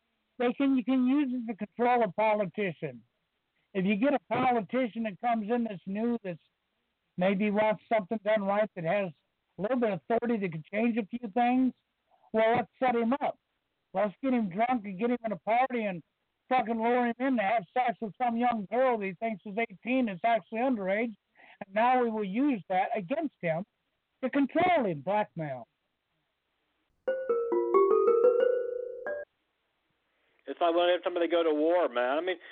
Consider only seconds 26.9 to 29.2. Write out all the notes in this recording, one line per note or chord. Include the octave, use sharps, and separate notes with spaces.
C5
A#4
F4
G4
A4
A#4
B4
C5
D5